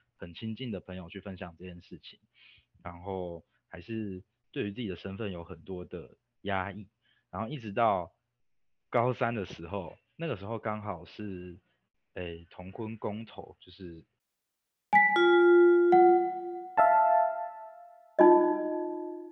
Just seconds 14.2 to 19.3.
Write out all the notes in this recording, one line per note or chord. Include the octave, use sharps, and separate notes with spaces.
G#5 B6
F4
F#5
E5 F5 A5
D#4 F4 D#5